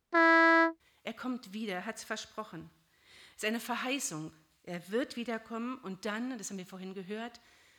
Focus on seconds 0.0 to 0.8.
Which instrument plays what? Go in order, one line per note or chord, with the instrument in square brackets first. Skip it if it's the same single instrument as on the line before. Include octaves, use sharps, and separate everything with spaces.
[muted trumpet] E4